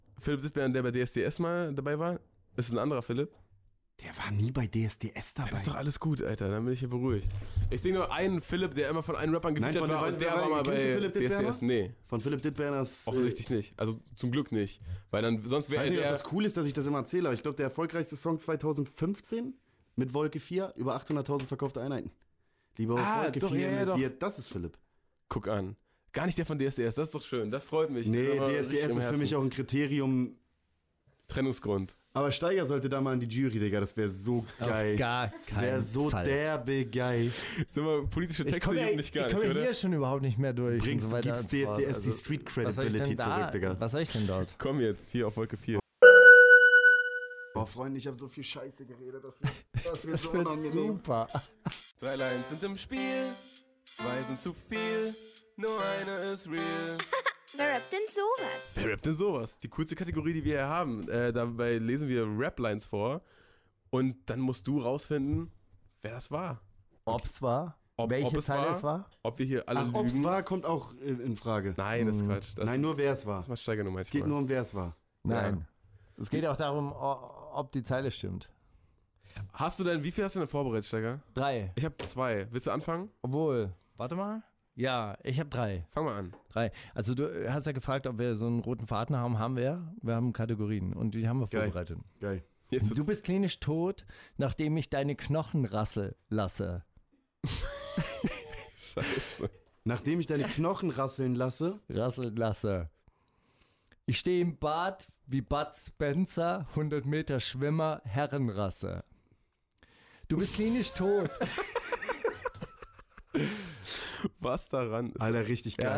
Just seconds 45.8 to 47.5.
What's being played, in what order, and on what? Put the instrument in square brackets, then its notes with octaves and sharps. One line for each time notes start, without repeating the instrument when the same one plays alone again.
[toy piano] B4 [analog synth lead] F#6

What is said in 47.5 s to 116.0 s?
Oh, Freunde, ich habe so viel Scheiße geredet. Das wird, das wird Das so wird unangenehm. super. Drei Lines sind im Spiel, zwei sind zu viel, nur eine ist real. Wer rappt denn sowas? Wer rappt denn sowas? Die coolste Kategorie, die wir hier haben. Äh, dabei lesen wir Rap-Lines vor und dann musst du rausfinden, wer das war. Ob's war? Ob, Welche ob es Zeile war, es war? Ob wir hier alle Ach, ob's lügen. war, kommt auch in, in Frage. Nein, das ist Quatsch. Das Nein, nur wer es war. das macht Steiger nur Es geht nur um wer es war. Nein. Es geht auch darum, ob die Zeile stimmt. Hast du denn, wie viel hast du denn vorbereitet, Steiger? Drei. Ich habe zwei. Willst du anfangen? Obwohl, warte mal. Ja, ich habe drei. Fang mal an. Drei. Also du hast ja gefragt, ob wir so einen roten Faden haben. Haben wir. Wir haben Kategorien und die haben wir Geil. vorbereitet. Geil. Jetzt Du bist klinisch tot, nachdem ich deine Knochen rassel lasse. scheiße. Nachdem ich deine Knochen rasseln lasse, Rasseln lasse. Ich stehe im Bad wie Bud Spencer, 100 Meter Schwimmer, Herrenrasse. Du bist klinisch tot. Was daran ist. Alter, richtig Ja.